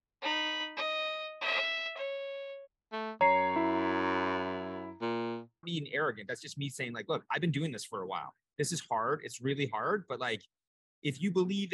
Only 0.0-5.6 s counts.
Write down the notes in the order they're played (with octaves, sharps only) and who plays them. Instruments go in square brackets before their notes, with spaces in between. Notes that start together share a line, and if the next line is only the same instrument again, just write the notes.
[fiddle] D#4 B5
D#5
E5
C#5
[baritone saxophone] A3
[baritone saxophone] F#2 [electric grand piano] C#5 [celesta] A#5 C7
[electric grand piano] E4
[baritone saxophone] A#2